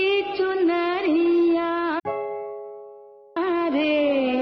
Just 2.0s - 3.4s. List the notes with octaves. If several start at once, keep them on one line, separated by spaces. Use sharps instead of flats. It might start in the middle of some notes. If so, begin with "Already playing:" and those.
G#4 C#5 E5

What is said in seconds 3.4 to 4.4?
रे।